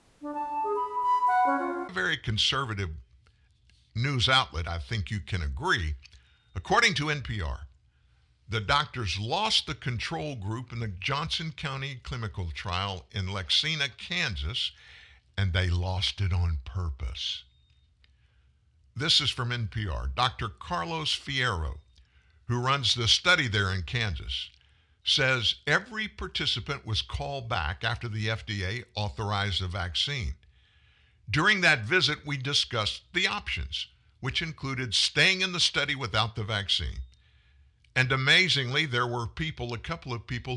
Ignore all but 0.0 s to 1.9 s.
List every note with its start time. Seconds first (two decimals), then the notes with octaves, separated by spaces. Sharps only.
0.22 D4
0.35 A5
0.64 G#4
0.76 B5
1.02 B5
1.27 F#5
1.46 C#4
1.59 F4